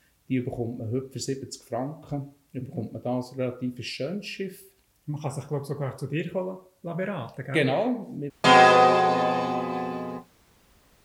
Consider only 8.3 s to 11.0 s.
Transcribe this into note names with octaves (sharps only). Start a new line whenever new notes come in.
F2 B2 G#3